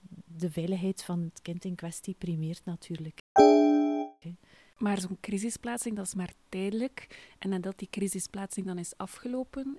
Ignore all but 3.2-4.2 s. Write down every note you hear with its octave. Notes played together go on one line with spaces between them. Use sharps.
D4 G#4 E5 G5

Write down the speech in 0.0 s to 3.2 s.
de veiligheid van het kind in kwestie primeert natuurlijk.